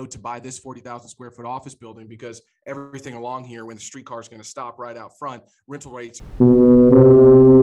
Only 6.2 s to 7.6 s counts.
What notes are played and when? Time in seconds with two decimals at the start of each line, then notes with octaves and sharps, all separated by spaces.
6.41 B2
6.91 C3